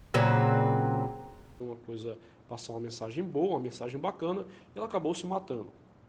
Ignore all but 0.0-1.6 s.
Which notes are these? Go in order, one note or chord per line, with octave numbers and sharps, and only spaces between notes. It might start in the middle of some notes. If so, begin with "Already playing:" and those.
A#2 C#3 F#3 C4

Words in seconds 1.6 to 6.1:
uma coisa, passar uma mensagem boa, uma mensagem bacana, e ela acabou se matando.